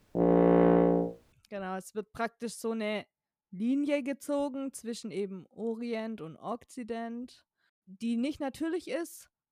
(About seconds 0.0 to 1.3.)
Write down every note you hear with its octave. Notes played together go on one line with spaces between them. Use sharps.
A#1